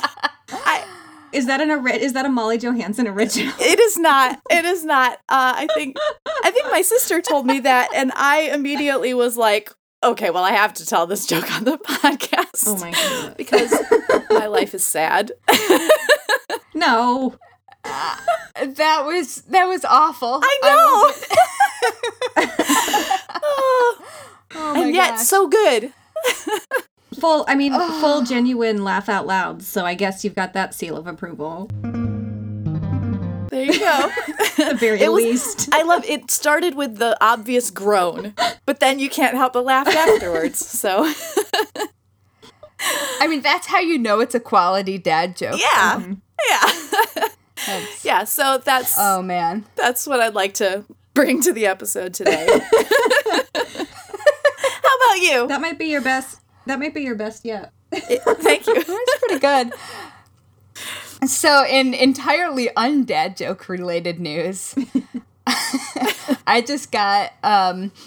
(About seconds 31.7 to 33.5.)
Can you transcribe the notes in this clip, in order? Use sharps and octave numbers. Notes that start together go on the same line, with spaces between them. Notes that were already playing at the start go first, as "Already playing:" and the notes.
Already playing: G#2
A#3
A#3
G#2
D#3
F3
G2 G3
C4
A#3
G3
F3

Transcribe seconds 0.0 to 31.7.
I. Is that an ori- is that a Mollie Johanson original? it is not. It is not. Uh, I think. I think my sister told me that, and I immediately was like, "Okay, well, I have to tell this joke on the podcast." Oh my god. because my life is sad. No. That was that was awful. I know. Oh my and yet gosh. so good. Full I mean full genuine laugh out loud. So I guess you've got that seal of approval.